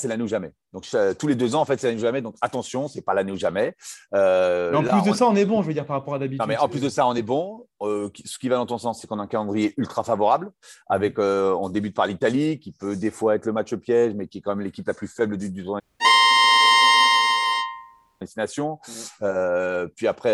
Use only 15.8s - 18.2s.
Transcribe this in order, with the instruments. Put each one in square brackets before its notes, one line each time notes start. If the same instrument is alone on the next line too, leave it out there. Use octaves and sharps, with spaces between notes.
[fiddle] A#5 C6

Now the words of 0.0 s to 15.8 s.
c'est l'année ou jamais. Donc tous les deux ans, en fait, c'est l'année ou jamais. Donc attention, c'est pas l'année ou jamais. en plus de ça, on est bon, je veux dire par rapport à d'habitude. Non mais en plus de ça, on est bon. Ce qui va dans ton sens, c'est qu'on a un calendrier ultra favorable. Avec, on débute par l'Italie, qui peut des fois être le match piège, mais qui est quand même l'équipe la plus faible du, du tournoi